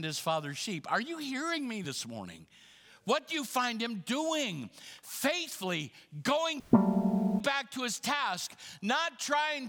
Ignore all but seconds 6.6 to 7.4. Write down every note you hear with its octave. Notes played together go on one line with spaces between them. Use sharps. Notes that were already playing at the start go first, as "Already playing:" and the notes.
F#3 G3 A3 A#3